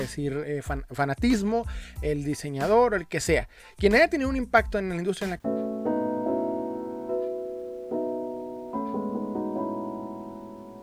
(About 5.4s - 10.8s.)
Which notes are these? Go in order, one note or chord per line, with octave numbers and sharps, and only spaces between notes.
A3 C#4 F#4 B4 E5
B3 D#4
C#4 E4 F#4 B4 E5
F#4 B4 E5
B3 D#4 F#4 B4 E5
A3 C#4 C#5 F#5 B5
G#3 B3
B3 D#4
D#4 F#4
C#4 E4 C#5 F#5 B5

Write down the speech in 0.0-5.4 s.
decir, eh, fanatismo, el diseñador, el que sea, quien haya tenido un impacto en la industria en la